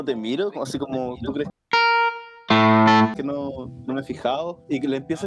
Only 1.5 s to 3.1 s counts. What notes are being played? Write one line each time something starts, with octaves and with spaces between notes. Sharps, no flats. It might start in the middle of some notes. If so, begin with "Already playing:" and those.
A#4
A2 A3
A4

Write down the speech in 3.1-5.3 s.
que no, no me he fijado? Y que le empieza